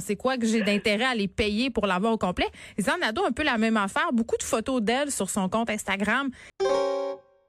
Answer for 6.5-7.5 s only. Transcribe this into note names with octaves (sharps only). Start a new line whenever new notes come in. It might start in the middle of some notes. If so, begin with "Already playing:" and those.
C#4 G4 A#4 C5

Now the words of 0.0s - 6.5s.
C'est quoi que j'ai d'intérêt à les payer pour l'avoir au complet? Lisanne Nadeau, un peu la même affaire. Beaucoup de photos d'elle sur son compte Instagram,